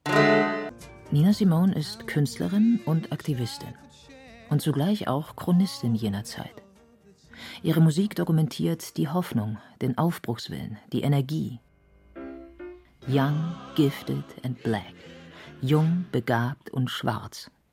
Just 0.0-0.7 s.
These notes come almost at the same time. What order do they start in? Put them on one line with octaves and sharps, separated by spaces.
D3 F#3 G#3 A3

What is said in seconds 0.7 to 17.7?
Nina Simone ist Künstlerin und Aktivistin und zugleich auch Chronistin jener Zeit. Ihre Musik dokumentiert die Hoffnung, den Aufbruchswillen, die Energie. Young, gifted and black. Jung, begabt und schwarz